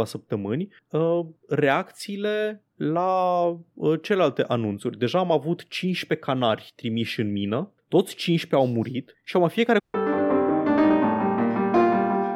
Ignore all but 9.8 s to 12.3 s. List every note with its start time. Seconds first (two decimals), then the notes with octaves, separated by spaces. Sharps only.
9.94 G3 A4
10.06 D4
10.12 G2
10.18 D4
10.30 G2 C4
10.48 D#3
10.66 A2 D4
10.78 D#4
10.84 G3
10.90 D#4
11.02 A2
11.20 G3
11.38 A#2
11.56 G3
11.74 A#2 F4
11.92 G3
12.10 G3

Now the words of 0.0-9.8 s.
săptămâni, uh, reacțiile la uh, celelalte anunțuri. Deja am avut 15 canari trimiși în mină, toți 15 au murit și acum fiecare